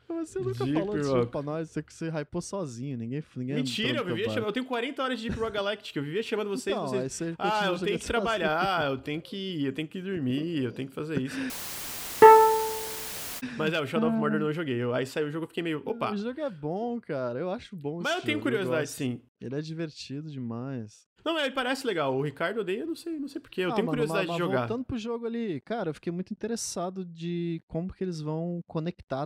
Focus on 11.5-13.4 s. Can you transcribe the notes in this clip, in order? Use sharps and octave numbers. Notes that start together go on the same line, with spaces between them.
A4